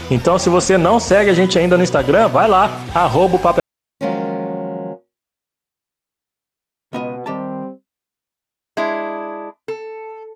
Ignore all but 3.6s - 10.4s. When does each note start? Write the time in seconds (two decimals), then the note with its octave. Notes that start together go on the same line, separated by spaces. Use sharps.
4.01 D#3 F3 F#3 G#3 A#3 C#4
6.93 C#2 B2 B3 D#5
7.26 D#3 G3 C4 G4 A5
8.77 G#3 D4 E4
9.68 A4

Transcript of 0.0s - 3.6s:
Então, se você não segue a gente ainda no Instagram, vai lá, arroba o Papo